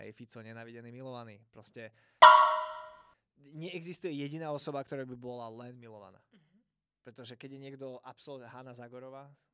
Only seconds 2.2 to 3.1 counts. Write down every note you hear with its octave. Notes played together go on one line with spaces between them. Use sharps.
D#5 A#5 B5 C#6 E6 F6